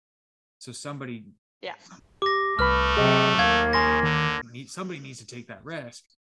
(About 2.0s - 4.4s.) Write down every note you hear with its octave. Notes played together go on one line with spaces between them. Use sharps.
G4 D6 A#6
C2 A3 B4 B5 F6
C3 F#3 G#4 D#5
D#2 A#3 F5 G#6
C#3 G#5 C6 G#6 A#6
D3 D#3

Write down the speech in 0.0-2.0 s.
So somebody Yeah.